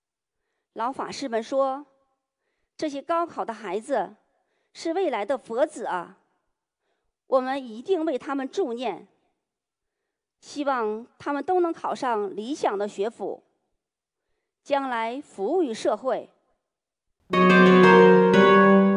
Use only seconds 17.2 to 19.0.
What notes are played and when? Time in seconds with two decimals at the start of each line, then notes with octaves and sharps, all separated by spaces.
17.33 F#3 C#5 D#5
17.50 C5 D5
17.66 B4 C#5
17.83 A#4 C5
18.33 G3 B4 C#5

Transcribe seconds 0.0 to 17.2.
老法师们说，这些高考的孩子是未来的佛子啊，我们一定为他们助念，希望他们都能考上理想的学府，将来服务于社会。